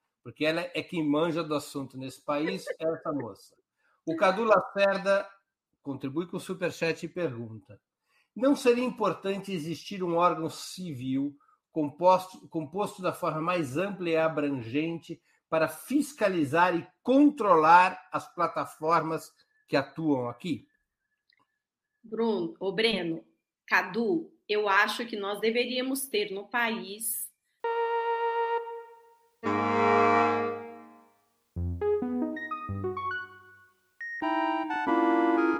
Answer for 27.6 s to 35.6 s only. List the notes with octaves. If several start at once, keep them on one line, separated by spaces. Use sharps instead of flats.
A#4
G#2 A#3
F2
G#4
B3
D#4
A#6
D#6
G2
F#4
C#6
F#6
A#6
D#4 E4 G5 A#5
F#5 A5
A#3 C#4 D4 E4 F4 B5
G#4 A#4 G#5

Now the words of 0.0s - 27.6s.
Porque ela é quem manja do assunto nesse país, essa moça. O Cadu Lacerda contribui com o Superchat e pergunta: Não seria importante existir um órgão civil composto, composto da forma mais ampla e abrangente para fiscalizar e controlar as plataformas que atuam aqui? Bruno, o Breno, Cadu, eu acho que nós deveríamos ter no país